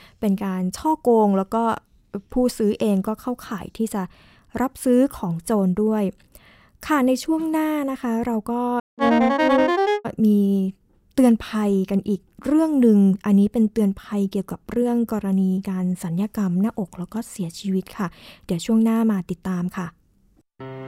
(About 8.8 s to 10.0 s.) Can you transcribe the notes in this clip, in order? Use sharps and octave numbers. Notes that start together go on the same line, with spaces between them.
A#3 C#4
D#4
C4
C#4
C4 D#4
C#4
D#4
F4
G4
G#4